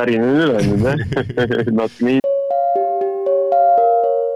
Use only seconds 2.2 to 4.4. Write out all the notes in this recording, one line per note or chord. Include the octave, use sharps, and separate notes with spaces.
C#5
F5
G4
G4
C#5
F5
A#4
C#5